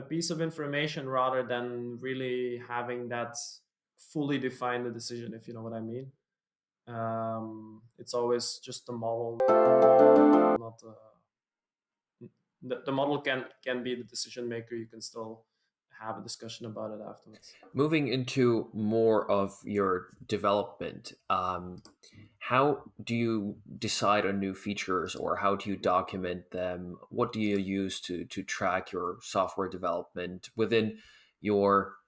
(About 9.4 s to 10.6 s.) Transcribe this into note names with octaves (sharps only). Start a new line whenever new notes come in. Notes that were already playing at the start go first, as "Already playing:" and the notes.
Already playing: G4 C5
A3 F4 A4
C3
A3 C4
A3 D4
A3 D4
F3 C4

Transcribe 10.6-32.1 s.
not uh, the, the model can can be the decision maker. You can still have a discussion about it afterwards. Moving into more of your development, um, how do you decide on new features or how do you document them? What do you use to to track your software development within your